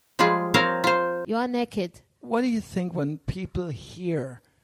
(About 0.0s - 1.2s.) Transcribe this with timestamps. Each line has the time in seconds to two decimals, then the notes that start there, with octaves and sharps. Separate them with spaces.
0.19 F3 G3 G#3 F4 G#4
0.54 C4 A#4 C5 C#5 F5 A#5
0.84 F4 C5